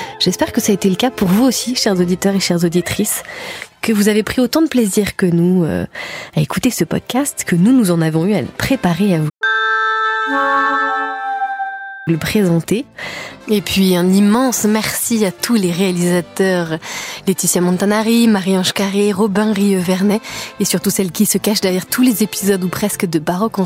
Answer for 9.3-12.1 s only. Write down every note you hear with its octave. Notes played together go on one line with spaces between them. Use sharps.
A4 G6
C#4
G5